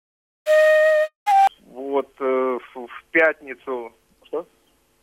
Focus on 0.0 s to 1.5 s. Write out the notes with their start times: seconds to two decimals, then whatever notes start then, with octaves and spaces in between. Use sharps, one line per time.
0.47 D#5
1.27 G#5
1.31 G5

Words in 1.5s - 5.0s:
вот э, в пятницу